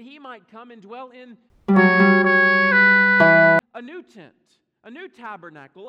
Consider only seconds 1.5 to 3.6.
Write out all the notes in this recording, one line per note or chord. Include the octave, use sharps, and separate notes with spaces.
G3
F#3 C#5
G3
C#5
B4
E3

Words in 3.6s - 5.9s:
a new tent, a new tabernacle,